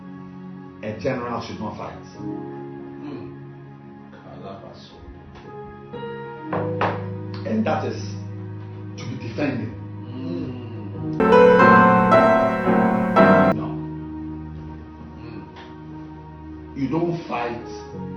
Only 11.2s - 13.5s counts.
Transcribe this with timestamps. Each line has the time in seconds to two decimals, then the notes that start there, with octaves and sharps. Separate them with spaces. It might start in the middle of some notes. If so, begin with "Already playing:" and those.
Already playing: F#2 F#3 A3 C4 A4
11.32 B4
11.58 F#2 F#3 A3 C4 C5
12.11 A2 F#3 C4 E5
12.64 A2 F#3 C4
13.16 G2 D#3 F#3 C4 E5